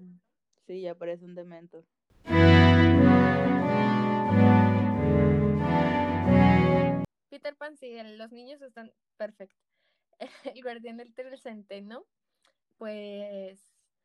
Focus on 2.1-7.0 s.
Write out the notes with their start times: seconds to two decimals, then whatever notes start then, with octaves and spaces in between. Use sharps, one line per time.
2.29 F#2 E3 B3 E4
2.94 C#3 F#3 B3
3.61 B2 G#3 D4
4.26 G#2 F#3 B3 D4
4.93 E2 D3 G#3
5.58 F#2 E3 B3 D4
6.25 E2 B2 F#3 C#4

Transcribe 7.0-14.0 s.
Peter Pan, sí, los niños están perfectos. El guardián del centeno, pues